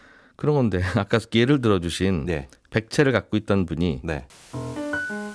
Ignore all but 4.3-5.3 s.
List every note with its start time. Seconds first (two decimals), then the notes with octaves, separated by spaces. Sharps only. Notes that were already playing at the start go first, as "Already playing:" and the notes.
4.53 E1
4.76 D4
4.93 F#6
5.09 G#3